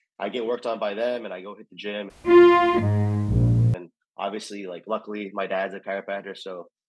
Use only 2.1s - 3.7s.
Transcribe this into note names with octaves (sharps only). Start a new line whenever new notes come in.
F4
G#2
A#1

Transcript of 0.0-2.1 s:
I get worked on by them, and I go hit the gym.